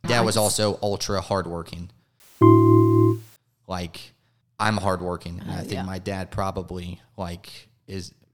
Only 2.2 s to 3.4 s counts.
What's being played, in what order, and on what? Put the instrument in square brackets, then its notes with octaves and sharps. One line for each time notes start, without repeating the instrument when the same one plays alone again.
[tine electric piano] A2 D4 E4 F#4 C6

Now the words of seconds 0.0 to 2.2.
Dad was also ultra hardworking.